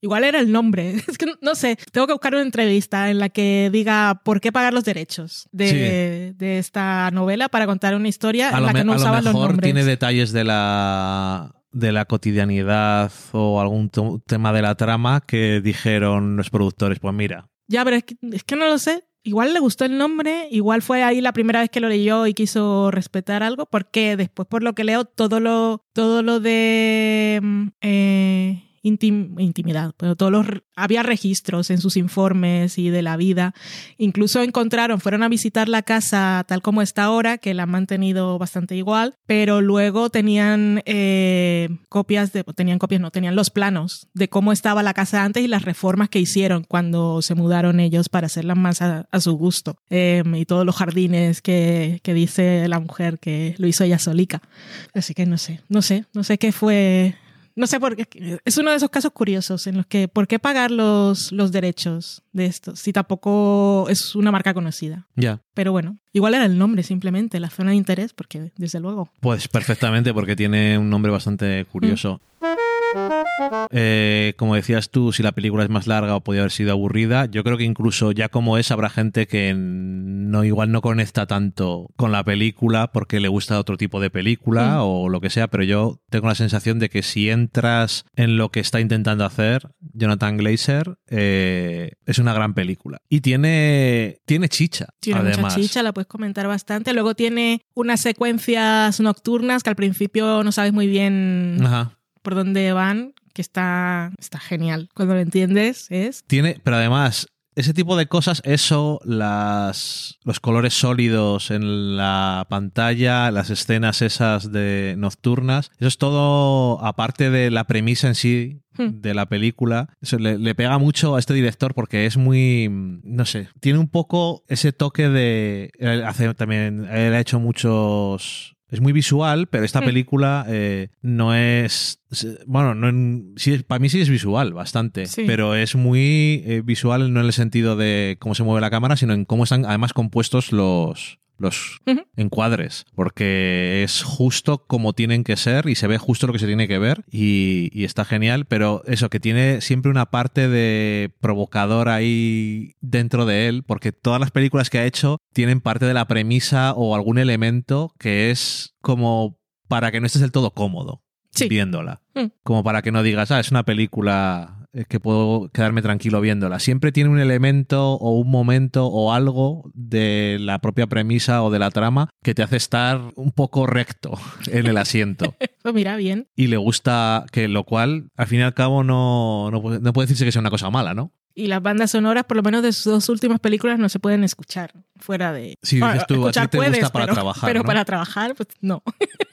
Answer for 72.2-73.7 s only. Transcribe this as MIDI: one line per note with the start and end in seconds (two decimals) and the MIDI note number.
72.43 72.53 64
72.57 72.79 70
72.81 72.91 70
72.94 73.07 55
73.09 73.22 63
73.25 73.38 77
73.39 73.47 61
73.51 73.64 57